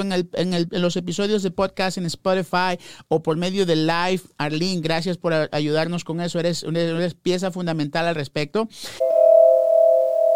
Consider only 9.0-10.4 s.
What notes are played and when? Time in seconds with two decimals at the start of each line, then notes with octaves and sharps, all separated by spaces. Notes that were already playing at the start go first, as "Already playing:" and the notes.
Already playing: C5 E5
9.10 D#5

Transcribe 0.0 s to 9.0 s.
en, el, en, el, en, los episodios de podcast en Spotify o por medio de live, Arlene, gracias por ayudarnos con eso. Eres, eres pieza fundamental al respecto.